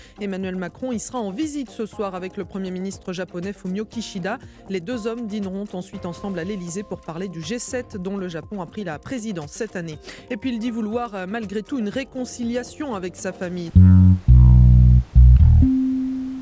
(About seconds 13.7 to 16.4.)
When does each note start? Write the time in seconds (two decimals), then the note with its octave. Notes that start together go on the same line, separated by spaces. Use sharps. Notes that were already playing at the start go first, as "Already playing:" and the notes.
13.76 F#2
14.28 B1
15.15 B1
15.39 D#1
15.62 C4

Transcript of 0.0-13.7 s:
Emmanuel Macron y sera en visite ce soir avec le Premier ministre japonais Fumio Kishida. Les deux hommes dîneront ensuite ensemble à l'Elysée pour parler du G7 dont le Japon a pris la présidence cette année. Et puis il dit vouloir euh, malgré tout une réconciliation avec sa famille.